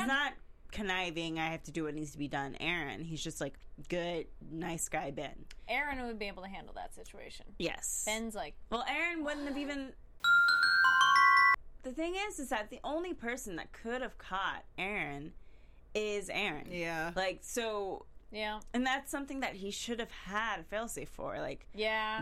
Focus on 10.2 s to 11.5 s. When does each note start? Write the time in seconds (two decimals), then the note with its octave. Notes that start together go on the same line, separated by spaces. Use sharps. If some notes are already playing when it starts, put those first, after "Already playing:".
10.24 F6
10.48 F#6
10.63 G6
10.84 C6
11.01 C#6
11.16 B6
11.37 B6